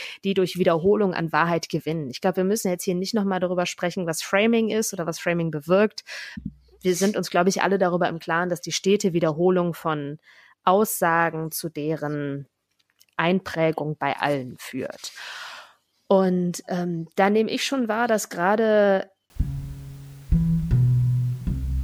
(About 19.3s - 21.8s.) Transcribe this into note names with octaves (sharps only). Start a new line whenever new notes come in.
C#3
E3
B2
C2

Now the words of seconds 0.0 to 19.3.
die durch Wiederholung an Wahrheit gewinnen. Ich glaube, wir müssen jetzt hier nicht nochmal darüber sprechen, was Framing ist oder was Framing bewirkt wir sind uns, glaube ich, alle darüber im Klaren, dass die stete Wiederholung von Aussagen zu deren Einprägung bei allen führt. Und ähm, da nehme ich schon wahr, dass gerade